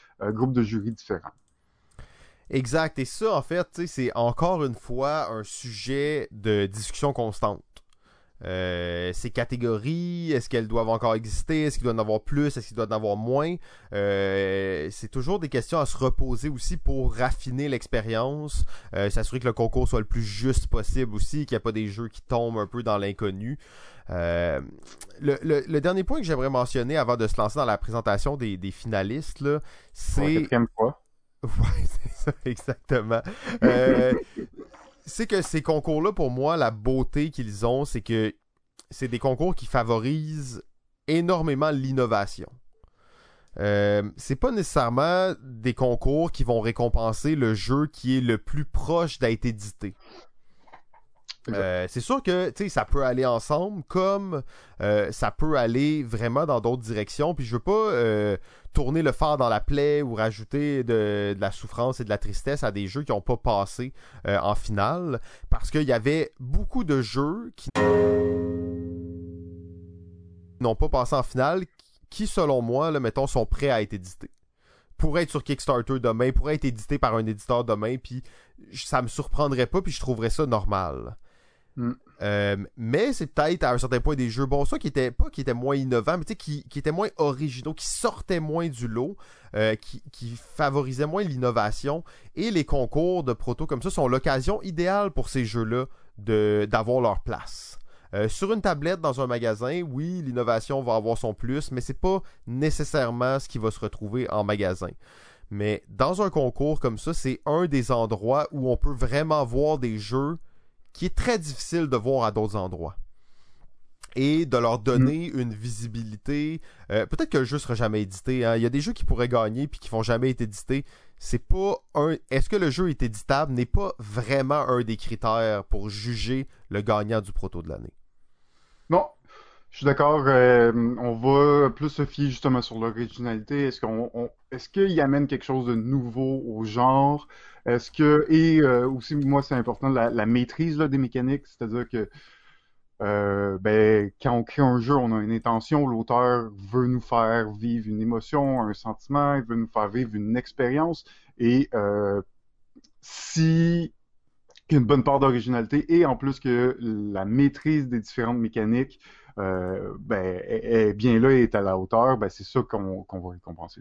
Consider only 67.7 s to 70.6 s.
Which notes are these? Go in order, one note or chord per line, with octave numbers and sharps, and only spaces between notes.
F2 G#2 D#5